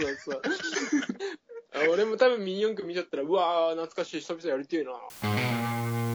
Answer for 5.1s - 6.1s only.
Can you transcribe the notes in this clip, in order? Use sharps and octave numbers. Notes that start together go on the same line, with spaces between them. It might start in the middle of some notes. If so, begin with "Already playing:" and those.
G#2
B2
A#2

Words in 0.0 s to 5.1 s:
そうそう。あ俺も多分ミニ四駆見ちゃったら、うわー、懐かしい、久々やりてえな、